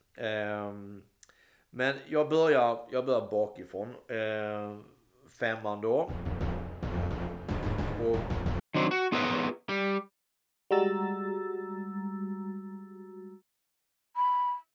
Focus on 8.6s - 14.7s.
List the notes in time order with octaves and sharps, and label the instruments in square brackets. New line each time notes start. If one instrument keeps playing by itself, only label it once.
[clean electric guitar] D#3 F#3 C4 D4
F#4
B3 F4 G#4 A#4 B4 C#5
G3
[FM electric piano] G3 G#3 F#4 A#5 E6 A6
[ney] B5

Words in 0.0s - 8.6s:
Eh, men jag börjar, jag börjar bakifrån. Eh, femman då. Och